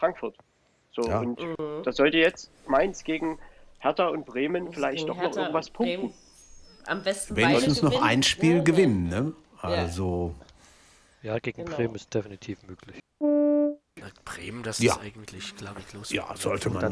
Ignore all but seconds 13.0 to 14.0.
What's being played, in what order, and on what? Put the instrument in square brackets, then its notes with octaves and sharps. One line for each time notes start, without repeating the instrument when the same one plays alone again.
[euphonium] D4